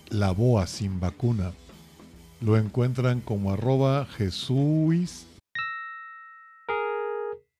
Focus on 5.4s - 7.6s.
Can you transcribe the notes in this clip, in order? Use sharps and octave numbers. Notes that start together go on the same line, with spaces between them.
E6 A#6
G#4 A#4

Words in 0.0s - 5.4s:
la boa sin vacuna. Lo encuentran como arroba Jesús